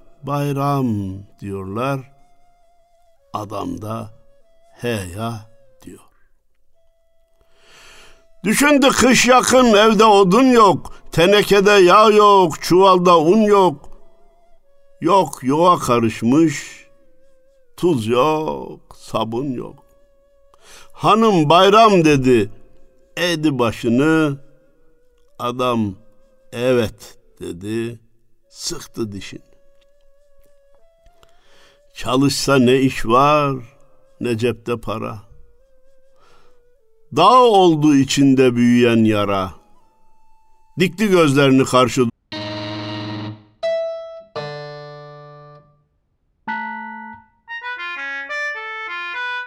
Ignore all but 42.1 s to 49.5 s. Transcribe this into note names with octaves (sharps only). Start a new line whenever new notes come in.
A2 D#4
E5
D3
A3 A5 A#5 F#6 B6
A#5
B4
F4
C#4
D5
A4
F4
B4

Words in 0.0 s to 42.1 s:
Bayram diyorlar. Adam da he ya. Düşündü kış yakın evde odun yok, tenekede yağ yok, çuvalda un yok. Yok yoğa karışmış, tuz yok, sabun yok. Hanım bayram dedi, eğdi başını, Adam evet dedi, sıktı dişini. Çalışsa ne iş var, ne cepte para. Dağ oldu içinde büyüyen yara. Dikti gözlerini karşı